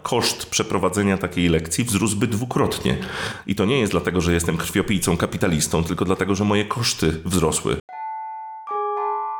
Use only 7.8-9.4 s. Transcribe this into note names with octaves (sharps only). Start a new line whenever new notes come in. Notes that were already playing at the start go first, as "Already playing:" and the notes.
F#5 A5
G#4 G#5 D6
F#5 A5 B5 C6 D6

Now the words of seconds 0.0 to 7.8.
koszt przeprowadzenia takiej lekcji wzrósłby dwukrotnie. I to nie jest dlatego, że jestem krwiopijcą kapitalistą, tylko dlatego, że moje koszty wzrosły